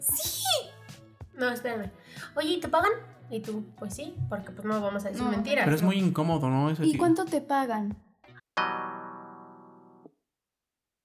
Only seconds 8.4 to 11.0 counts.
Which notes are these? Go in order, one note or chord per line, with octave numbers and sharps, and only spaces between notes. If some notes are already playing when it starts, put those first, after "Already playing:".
B2 E3 F#3 G3 D#5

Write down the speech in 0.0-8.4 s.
Sí. No, espérame. Oye, ¿y te pagan? Y tú, pues sí, porque pues no vamos a decir mentiras. Pero es muy incómodo, ¿no? ¿Y cuánto te pagan?